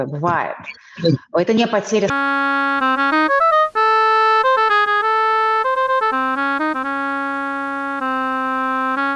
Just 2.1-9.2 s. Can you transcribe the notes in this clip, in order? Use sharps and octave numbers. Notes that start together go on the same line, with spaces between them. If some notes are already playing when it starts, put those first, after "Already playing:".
Already playing: C#4
C4
C#4
D#4
C#5
E5
D#5
A4
C5
A4
G#4
G#4
A4
C5
C5
C5
A4
C4
C#4
D#4
C4
C#4
C4
C#4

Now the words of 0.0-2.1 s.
бывает. Это не потеря